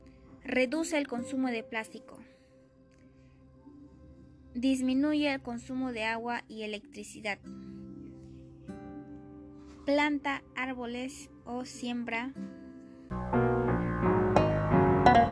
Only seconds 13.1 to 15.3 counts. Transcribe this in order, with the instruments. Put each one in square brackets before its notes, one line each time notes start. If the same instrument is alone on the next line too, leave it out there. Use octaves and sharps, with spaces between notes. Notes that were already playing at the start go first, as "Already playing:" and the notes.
Already playing: [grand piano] B1
B2 A#3
A#1
G#2 F#3
[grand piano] G#1 [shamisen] D#4
[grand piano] F#2 C#3 F#3
[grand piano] E1 [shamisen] B3
[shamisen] A#3